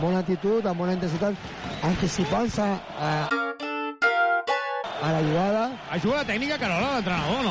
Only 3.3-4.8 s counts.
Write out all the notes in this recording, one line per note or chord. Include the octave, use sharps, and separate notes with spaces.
C#4 A#4 F5 D6
D4 A4
F4 G4 A#4 F5
B4 C#5 G#5 A5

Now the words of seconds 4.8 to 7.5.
a la jugada. Ajuda la tècnica, Carola, l'entrenador, o